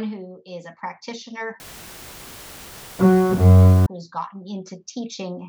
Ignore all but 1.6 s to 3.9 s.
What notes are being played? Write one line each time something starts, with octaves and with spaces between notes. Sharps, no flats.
F#3
F#2